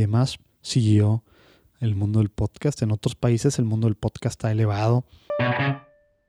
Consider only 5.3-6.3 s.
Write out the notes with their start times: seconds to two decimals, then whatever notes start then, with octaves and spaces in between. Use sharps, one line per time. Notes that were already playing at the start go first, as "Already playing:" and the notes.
Already playing: D5
5.40 B2
5.59 C#3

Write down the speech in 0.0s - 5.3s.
demás, siguió el mundo del podcast. En otros países el mundo del podcast ha elevado,